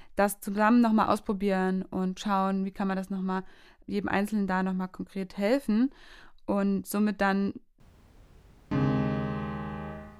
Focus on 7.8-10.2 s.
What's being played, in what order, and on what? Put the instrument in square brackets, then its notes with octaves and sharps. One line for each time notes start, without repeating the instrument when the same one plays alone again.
[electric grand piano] D#2 G#3 [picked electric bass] C#3 C4 D4